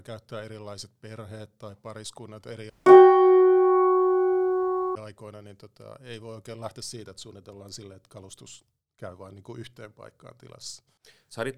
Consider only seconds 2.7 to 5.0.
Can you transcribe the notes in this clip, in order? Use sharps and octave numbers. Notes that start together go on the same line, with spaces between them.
F#4 G5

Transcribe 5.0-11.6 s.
aikoina, niin tota, ei voi oikein lähteä siitä, että suunnitellaan sille, että kalustus käy vain niin kuin yhteen paikkaan tilassa. Saarit